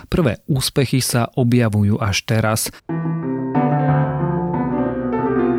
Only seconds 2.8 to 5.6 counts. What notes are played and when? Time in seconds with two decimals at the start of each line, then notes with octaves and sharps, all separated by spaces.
2.89 E3
3.05 E3
3.23 C3
3.38 C3
3.54 D3 B3 D4
3.71 D3
3.79 C4
3.88 D2
4.03 D2
4.20 F3
4.37 D3
4.53 C2 B3
4.69 B2 D4
4.78 C4
4.85 C2
5.03 B2
5.12 A4
5.18 C2
5.26 G4
5.36 B2 F4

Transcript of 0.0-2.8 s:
Prvé úspechy sa objavujú až teraz.